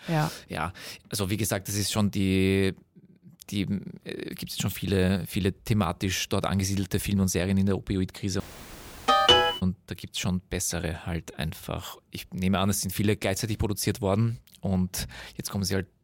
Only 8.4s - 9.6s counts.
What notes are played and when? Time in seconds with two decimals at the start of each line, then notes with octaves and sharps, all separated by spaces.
9.08 D5 D#5 G5
9.29 B4 E5 G#5 F#7